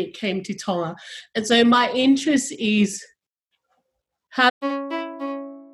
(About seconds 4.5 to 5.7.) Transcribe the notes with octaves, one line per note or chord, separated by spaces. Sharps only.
C#4
E4
C#4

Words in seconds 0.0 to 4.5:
it came to Tonga. And so my interest is how